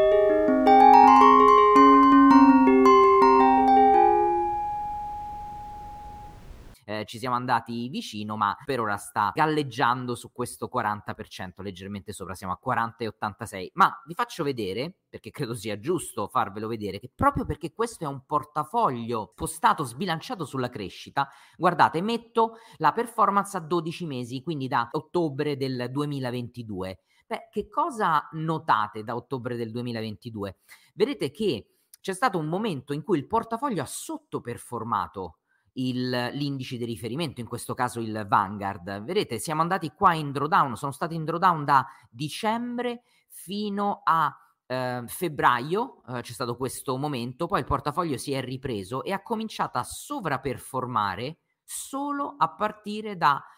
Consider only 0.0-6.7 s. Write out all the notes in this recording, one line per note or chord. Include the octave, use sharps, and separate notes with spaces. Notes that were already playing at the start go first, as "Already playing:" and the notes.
Already playing: G4 D#5
G#4
D#4
C4
G#4 G5
C4 G#5
A#5
C4 C6
C6
G#4 C#6
G#4
C6
G#4
C#4 C6
C#4
C6
C#4
C4 A#5
C4
G4
G4 C6
G4 C6
C4 A#5
C4 G5
G#4
G5
G#4
F4 G#5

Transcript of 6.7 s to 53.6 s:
eh, ci siamo andati vicino, ma per ora sta galleggiando su questo 40%, leggermente sopra, siamo a 40,86. Ma vi faccio vedere, perché credo sia giusto farvelo vedere, che proprio perché questo è un portafoglio spostato, sbilanciato sulla crescita, guardate, metto la performance a 12 mesi, quindi da ottobre del 2022. Beh, che cosa notate da ottobre del 2022? Vedete che c'è stato un momento in cui il portafoglio ha sottoperformato il, l'indice di riferimento, in questo caso il Vanguard. Vedete, siamo andati qua in drawdown, sono stati in drawdown da dicembre fino a eh, febbraio eh, c'è stato questo momento, poi il portafoglio si è ripreso e ha cominciato a sovraperformare solo a partire da